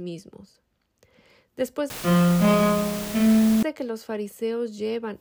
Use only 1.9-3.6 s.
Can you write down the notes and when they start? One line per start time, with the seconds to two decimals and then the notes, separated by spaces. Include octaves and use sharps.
2.04 F3
2.40 G#3
3.14 A3